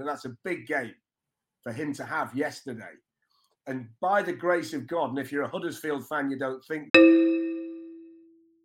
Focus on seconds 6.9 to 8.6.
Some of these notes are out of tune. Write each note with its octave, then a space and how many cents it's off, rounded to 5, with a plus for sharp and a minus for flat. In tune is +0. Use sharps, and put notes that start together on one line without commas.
E4 +0 C5 +0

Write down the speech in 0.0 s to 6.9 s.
And that's a big game for him to have yesterday. And by the grace of God, and if you're a Huddersfield fan, you don't think